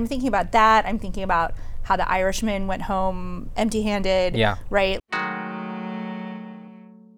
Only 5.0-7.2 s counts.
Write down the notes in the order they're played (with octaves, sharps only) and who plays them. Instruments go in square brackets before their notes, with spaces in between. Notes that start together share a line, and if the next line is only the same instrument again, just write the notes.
[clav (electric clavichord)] D#3 G#3 F#4 [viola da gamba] F#3 A3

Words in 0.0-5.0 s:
I'm thinking about that I'm thinking about how the Irishman went home empty-handed Yeah. right